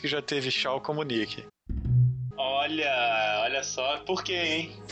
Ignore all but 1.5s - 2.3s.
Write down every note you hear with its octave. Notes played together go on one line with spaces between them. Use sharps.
C4
B3
B2